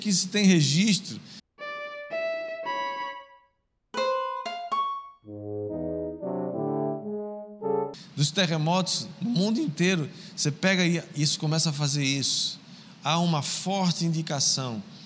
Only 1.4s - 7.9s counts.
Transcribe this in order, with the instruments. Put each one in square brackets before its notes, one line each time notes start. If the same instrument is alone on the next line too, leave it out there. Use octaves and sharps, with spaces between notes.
[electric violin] D5
E5
C#5 B5
[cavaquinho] B4 C5
F5
C#6
[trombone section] G#2
E2 D#4
C3 F#3 D4
A2 D3 E4 G4
G#3
C#3 G3 G#4 A4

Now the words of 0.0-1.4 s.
que se tem registro